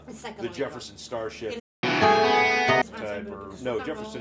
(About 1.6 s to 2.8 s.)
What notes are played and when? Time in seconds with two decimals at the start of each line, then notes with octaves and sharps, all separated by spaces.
1.84 B2 E3
2.01 A3 G#4 G5 G#5
2.24 B3
2.68 C3 D#5 A#5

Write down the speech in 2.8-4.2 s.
type, or no Jefferson